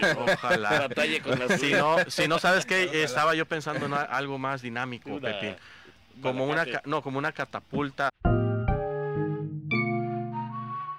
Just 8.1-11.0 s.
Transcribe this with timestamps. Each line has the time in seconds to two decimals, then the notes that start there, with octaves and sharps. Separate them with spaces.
8.25 A2 F3 B3 F4 G4 D#5 F6
8.68 D3 G#4 D5 G5
9.15 G#2 D#3
9.71 B2 A3 F4 F5 D6 C#7
10.34 A#5
10.52 C#6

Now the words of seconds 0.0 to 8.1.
yo ojalá. batalle con las si no, si no sabes que estaba yo pensando en algo más dinámico, Pepín. Como una, ca- no, como una catapulta